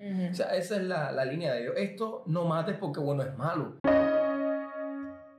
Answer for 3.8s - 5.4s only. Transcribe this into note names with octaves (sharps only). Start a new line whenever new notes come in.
C#4 D#5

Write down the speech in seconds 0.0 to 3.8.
O sea, esa es la, la línea de ellos. Esto no mates porque, bueno, es malo.